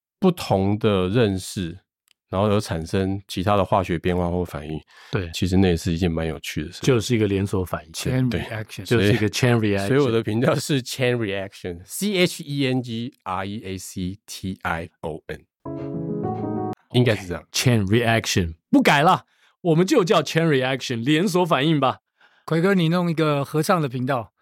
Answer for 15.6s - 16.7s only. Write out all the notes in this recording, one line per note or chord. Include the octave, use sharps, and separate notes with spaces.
C#3 E4
C#3
E3
G#3
A2 F#4
G#3
D#4
G#3 F#4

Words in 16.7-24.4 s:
应该是这样，Chain Reaction 不改了，我们就叫 Chain Reaction 连锁反应吧。奎哥，你弄一个合唱的频道。